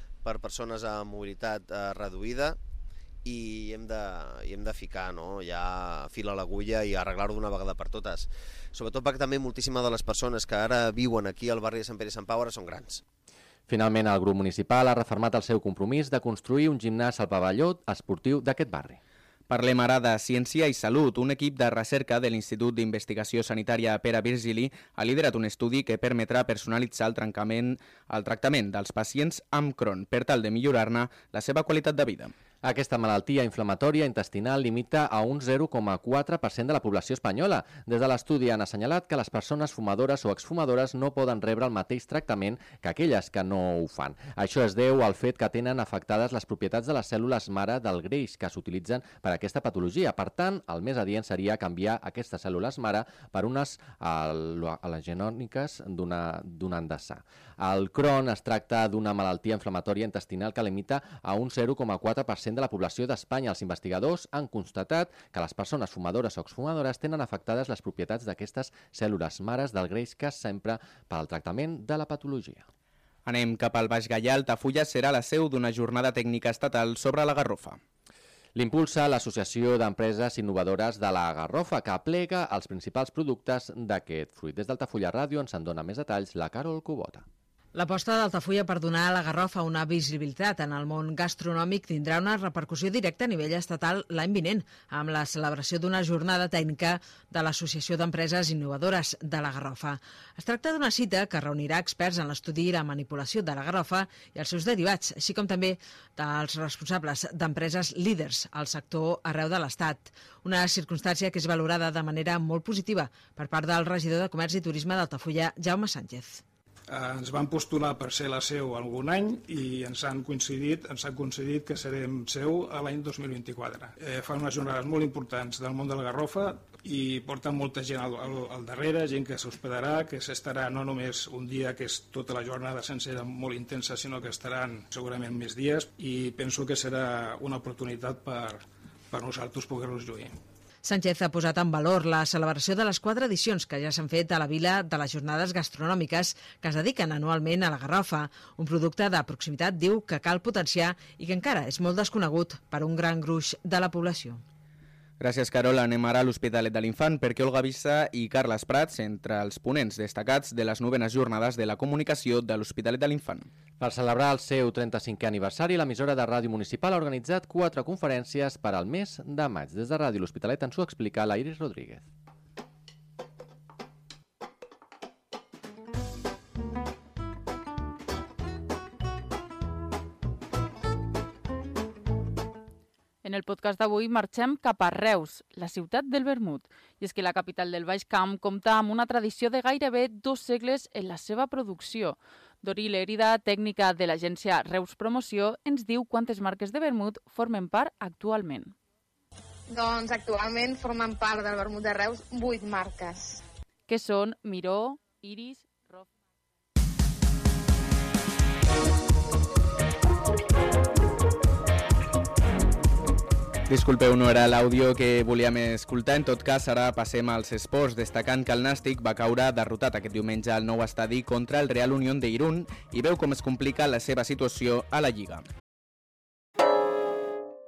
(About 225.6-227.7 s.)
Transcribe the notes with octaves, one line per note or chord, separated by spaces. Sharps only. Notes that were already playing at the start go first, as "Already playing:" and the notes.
C#3 D4 G#4 C5 D5 E5